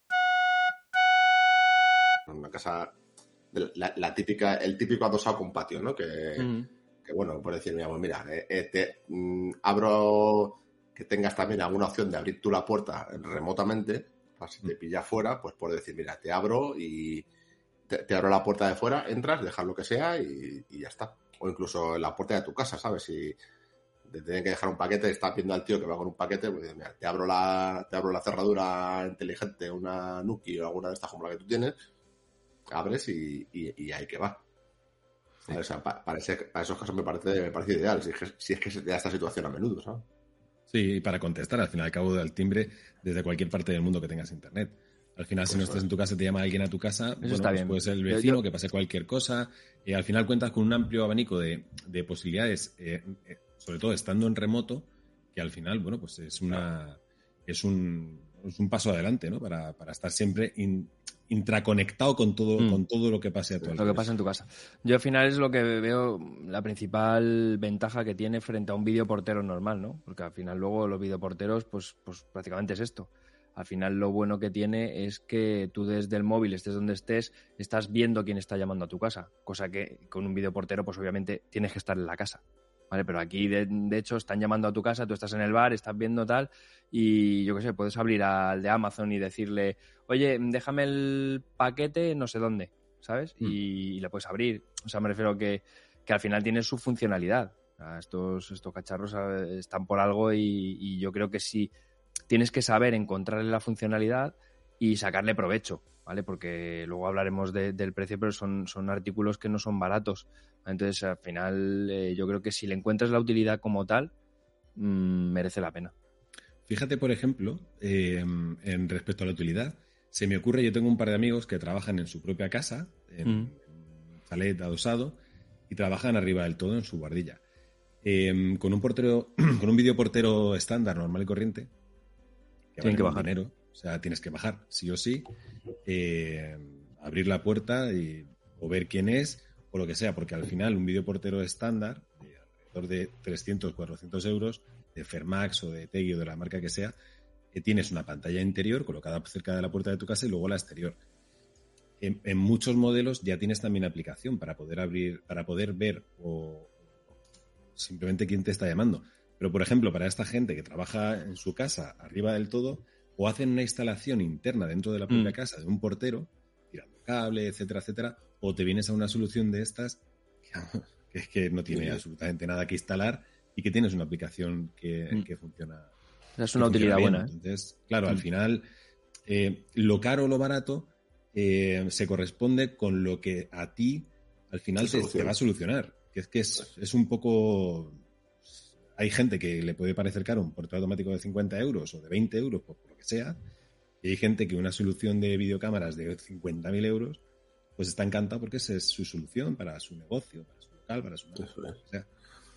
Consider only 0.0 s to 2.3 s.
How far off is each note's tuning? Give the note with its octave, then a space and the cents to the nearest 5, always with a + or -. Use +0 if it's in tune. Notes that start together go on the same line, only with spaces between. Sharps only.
F#5 -25
F#5 +0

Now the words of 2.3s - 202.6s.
una casa, de la, la típica, el típico adosado con patio, ¿no? Que, Mm. que bueno, por decir, mira, pues mira, eh, eh, te mm, abro que tengas también alguna opción de abrir tú la puerta remotamente, para si te pilla fuera, pues por decir, mira, te abro y te, te abro la puerta de fuera, entras, dejas lo que sea y, y ya está. O incluso en la puerta de tu casa, ¿sabes? Si te tienen que dejar un paquete, estás viendo al tío que va con un paquete, pues dices, mira, te abro la, te abro la cerradura inteligente, una Nuki o alguna de estas como la que tú tienes, abres y, y, y ahí que va. O sea, pa- para, ese- para esos casos me parece, me parece ideal, si es, que, si es que se te da esta situación a menudo, ¿sabes? Sí, y para contestar, al final, al cabo del timbre, desde cualquier parte del mundo que tengas internet. Al final, si no Eso estás es. en tu casa, te llama alguien a tu casa, bueno, está pues bien. puede ser el Yo- vecino, yo- que pase cualquier cosa. Y al final cuentas con un amplio abanico de, de posibilidades, eh, eh, sobre todo estando en remoto, que al final, bueno, pues es una es un, es un paso adelante, ¿no? Para, para estar siempre in- intraconectado con todo, Mm. con todo lo que pase a tu Lo que pasa en tu casa. Yo al final es lo que veo la principal ventaja que tiene frente a un videoportero normal, ¿no? Porque al final luego los videoporteros, pues, pues prácticamente es esto. Al final lo bueno que tiene es que tú desde el móvil, estés donde estés, estás viendo quién está llamando a tu casa. Cosa que con un videoportero, pues obviamente tienes que estar en la casa. ¿Vale? Pero aquí, de, de hecho, están llamando a tu casa, tú estás en el bar, estás viendo tal, y yo qué sé, puedes abrir al de Amazon y decirle, oye, déjame el paquete no sé dónde, ¿sabes? Mm. Y, y le puedes abrir. O sea, me refiero que, que al final tiene su funcionalidad. Estos, estos cacharros eh, están por algo y, y yo creo que si, tienes que saber encontrarle la funcionalidad y sacarle provecho, ¿vale? Porque luego hablaremos de- del precio, pero son, son artículos que no son baratos. Entonces, al final, eh, yo creo que si le encuentras la utilidad como tal, mm, merece la pena. Fíjate, por ejemplo, eh, en respecto a la utilidad, se me ocurre, yo tengo un par de amigos que trabajan en su propia casa, en, Mm. en un chalet adosado, y trabajan arriba del todo en su guardilla. Eh, con un portero, con un videoportero estándar, normal y corriente, que Tienen vale que bajar. dinero, o sea, tienes que bajar, sí o sí, eh, abrir la puerta y, o ver quién es, o lo que sea, porque al final un videoportero estándar, de alrededor de 300, 400 euros, de Fermax o de Tegui o de la marca que sea, eh, tienes una pantalla interior colocada cerca de la puerta de tu casa y luego la exterior. En, en muchos modelos ya tienes también aplicación para poder abrir, para poder ver o simplemente quién te está llamando. Pero, por ejemplo, para esta gente que trabaja en su casa arriba del todo, o hacen una instalación interna dentro de la propia Mm. casa de un portero, tirando cable, etcétera, etcétera, o te vienes a una solución de estas que es que no tiene Sí. absolutamente nada que instalar y que tienes una aplicación que, Mm. que funciona. Esa es una utilidad buena. ¿eh? Entonces, claro, al Mm. final, eh, lo caro o lo barato eh, se corresponde con lo que a ti al final Te va a solucionar. Que es que es, es un poco. Hay gente que le puede parecer caro un portal automático de 50 euros o de 20 euros, por, por lo que sea. Y hay gente que una solución de videocámaras de 50.000 euros, pues está encantada porque esa es su solución para su negocio, para su local, para su Eso es. o sea,